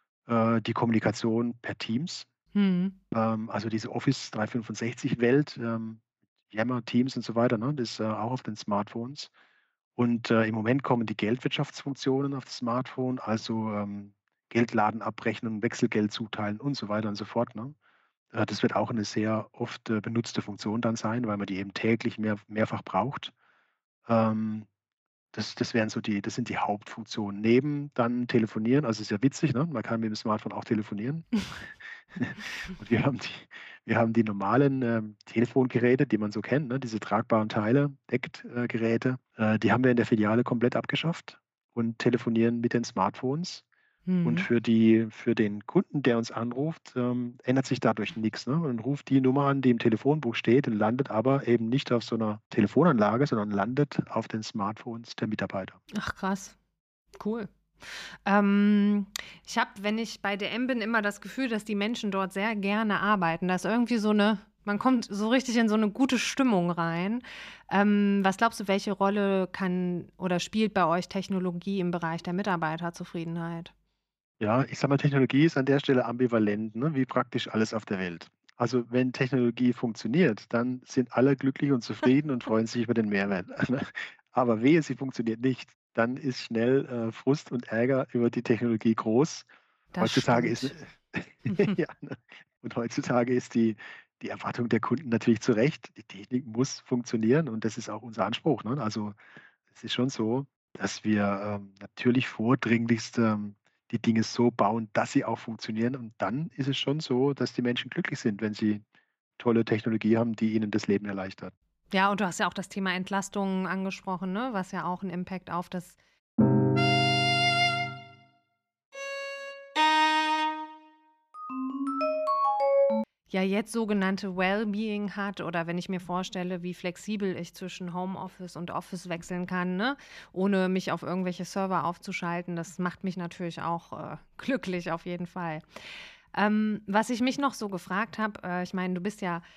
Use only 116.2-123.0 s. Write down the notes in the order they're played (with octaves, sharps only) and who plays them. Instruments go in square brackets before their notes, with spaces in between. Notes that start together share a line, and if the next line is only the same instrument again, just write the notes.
[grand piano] G#2 C3
[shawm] F5
[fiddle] C#5
D#4
[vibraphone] D#6
C4
C#4
E6
D#5
C#6
G#5
C#5
A3